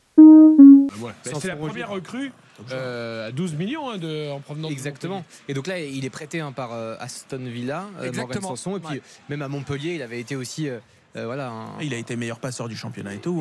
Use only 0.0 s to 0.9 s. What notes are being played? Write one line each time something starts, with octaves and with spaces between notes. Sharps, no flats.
D#4
C#4